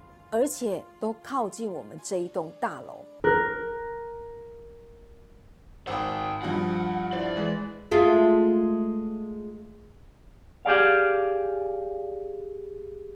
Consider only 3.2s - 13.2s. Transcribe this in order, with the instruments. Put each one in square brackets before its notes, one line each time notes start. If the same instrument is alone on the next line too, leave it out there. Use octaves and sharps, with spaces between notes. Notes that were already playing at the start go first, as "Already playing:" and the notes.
[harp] A#4 F#6
[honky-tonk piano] G#1 D#6 [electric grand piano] C5 E6 [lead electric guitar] F#5 G5
[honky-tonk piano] G2 F3 F#4 [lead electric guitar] F#5
[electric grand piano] E4 C5 [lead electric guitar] D5
[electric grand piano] E3 G#3
[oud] G#3 A3 F4
[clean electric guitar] G4 G#4 D5 F5